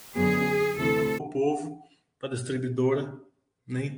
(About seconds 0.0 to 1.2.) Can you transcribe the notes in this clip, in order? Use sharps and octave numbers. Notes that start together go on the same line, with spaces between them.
F#2 D3 F#3 B3 G#4
D2 C3 E3 A4